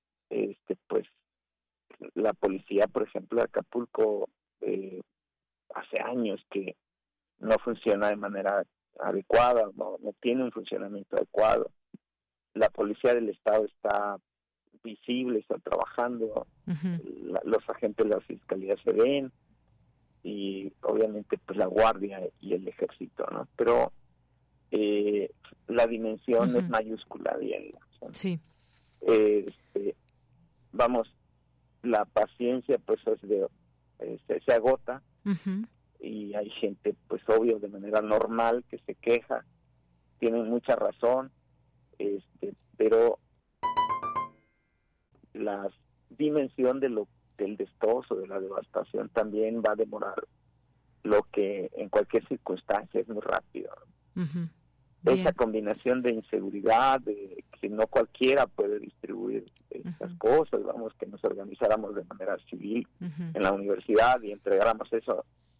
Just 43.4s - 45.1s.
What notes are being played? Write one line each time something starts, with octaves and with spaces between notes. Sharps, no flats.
B5
B5
C6
D6
C6